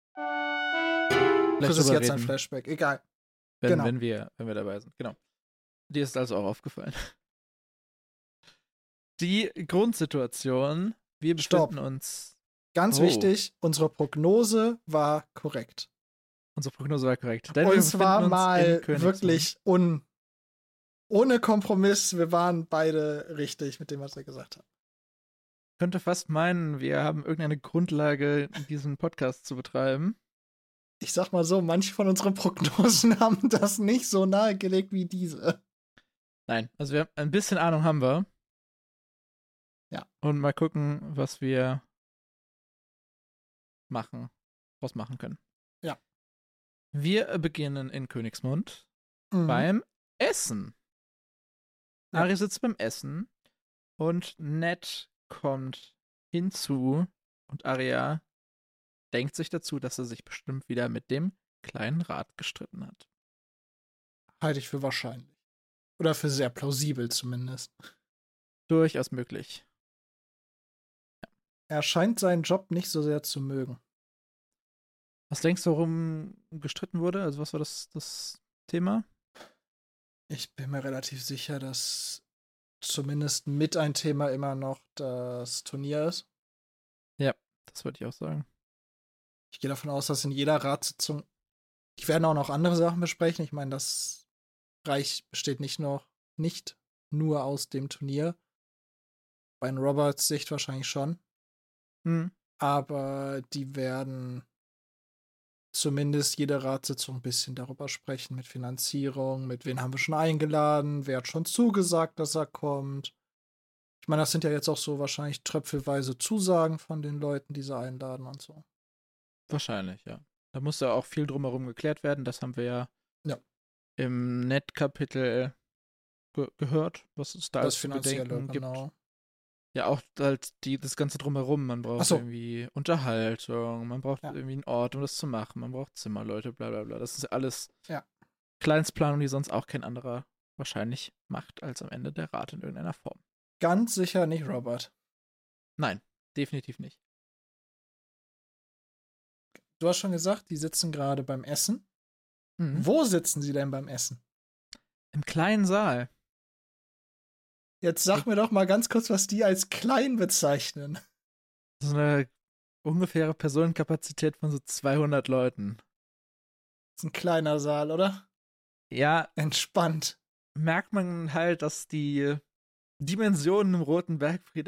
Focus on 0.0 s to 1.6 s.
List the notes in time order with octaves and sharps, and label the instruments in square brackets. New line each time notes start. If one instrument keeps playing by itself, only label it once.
[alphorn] D4 [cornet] F#5
[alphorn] E4
[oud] E4 F4 G4 [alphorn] G#4